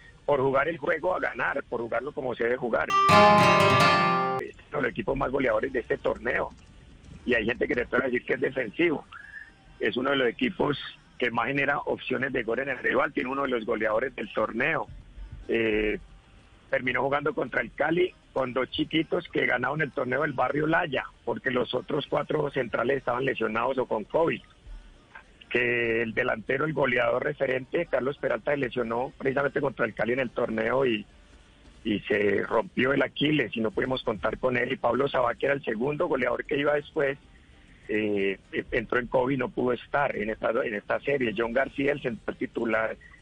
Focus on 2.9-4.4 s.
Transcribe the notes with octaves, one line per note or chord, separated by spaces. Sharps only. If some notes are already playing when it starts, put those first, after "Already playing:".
Already playing: G4
F3 G#3 F4
C3 G3 G4
G3 G4
C3
F3 F4